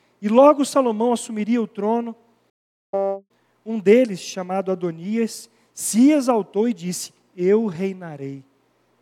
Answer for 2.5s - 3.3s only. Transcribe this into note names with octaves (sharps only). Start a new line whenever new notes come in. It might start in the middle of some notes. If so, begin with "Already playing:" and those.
G3